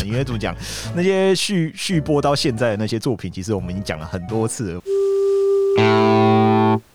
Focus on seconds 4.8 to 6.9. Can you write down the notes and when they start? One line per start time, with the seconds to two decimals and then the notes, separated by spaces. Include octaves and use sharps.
4.86 G4
5.78 A2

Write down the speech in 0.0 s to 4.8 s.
因为怎么讲，那些续续播到现在的那些作品，其实我们已经讲了很多次了。